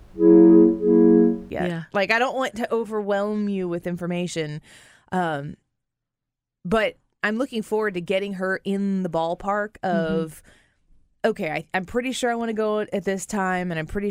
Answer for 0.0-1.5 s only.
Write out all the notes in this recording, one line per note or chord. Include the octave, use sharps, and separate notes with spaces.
F#3 A#3 E4 G#4
F#3 A#3 E4 G#4